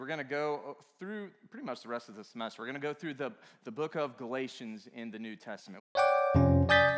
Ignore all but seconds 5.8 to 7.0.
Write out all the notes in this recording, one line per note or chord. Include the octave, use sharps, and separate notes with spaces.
C#5 D5 F#5 G5 D6
F2 C3 F3 C#4
D5 G#5 D#6 G6 A6 B6